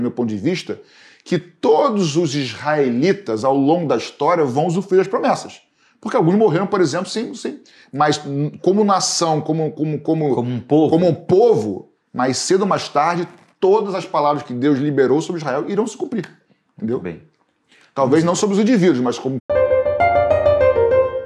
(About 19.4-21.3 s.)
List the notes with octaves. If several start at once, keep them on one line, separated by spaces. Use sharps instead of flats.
D5
C5
C5
D5
F5
D5
D#5
D5
C5
A#4
C5